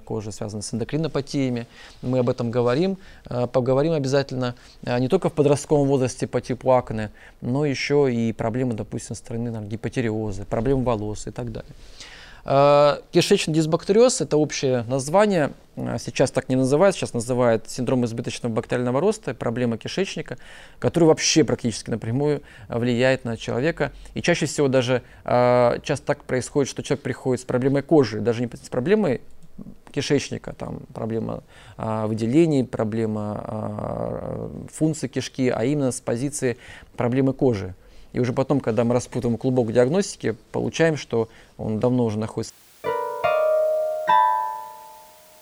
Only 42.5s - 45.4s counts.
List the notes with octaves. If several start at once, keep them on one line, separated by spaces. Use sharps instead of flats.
A#4 B4 D5
D5 D#5 F5 C#6 D6
A5 B5 G6 A#6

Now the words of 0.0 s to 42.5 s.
кожи, связанные с эндокринопатиями. Мы об этом говорим. Поговорим обязательно не только в подростковом возрасте по типу акне, но еще и проблемы, допустим, стороны там, гипотериоза, проблемы волос и так далее. Э, кишечный дисбактериоз– это общее название, э, сейчас так не называют, сейчас называют синдром избыточного бактериального роста, проблема кишечника, который вообще практически напрямую влияет на человека. И чаще всего даже э, часто так происходит, что человек приходит с проблемой кожи, даже не с проблемой кишечника, там проблема выделений, проблема функции кишки, а именно с позиции проблемы кожи. И уже потом, когда мы распутываем клубок диагностики, получаем, что он давно уже находится